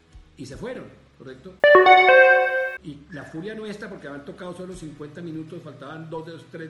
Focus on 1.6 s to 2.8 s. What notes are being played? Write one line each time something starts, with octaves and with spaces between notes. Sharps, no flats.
D5
F#4
F#5
F#5
C5